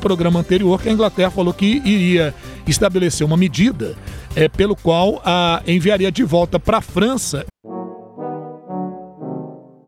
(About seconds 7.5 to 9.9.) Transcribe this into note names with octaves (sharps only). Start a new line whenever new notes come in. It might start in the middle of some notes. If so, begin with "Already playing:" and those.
A2 F#3 A#3
D#3 G3 B3
D2 D3 F#3
C3 D#3 F#3 A3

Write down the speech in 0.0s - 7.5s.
programa anterior, que a Inglaterra falou que iria estabelecer uma medida é, pelo qual a, enviaria de volta para a França